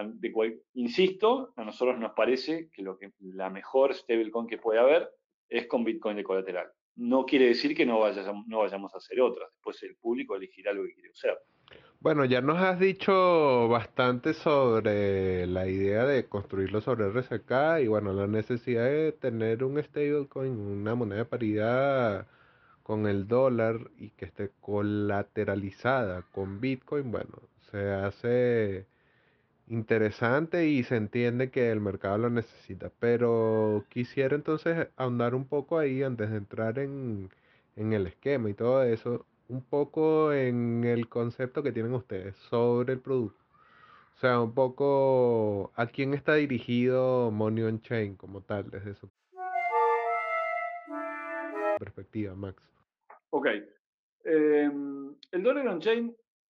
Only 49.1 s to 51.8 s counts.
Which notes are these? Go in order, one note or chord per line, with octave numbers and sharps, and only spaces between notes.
F#4
F5
A#4 F5 A5 D6
E5 F5
D4 E4
E4 G#4 D#5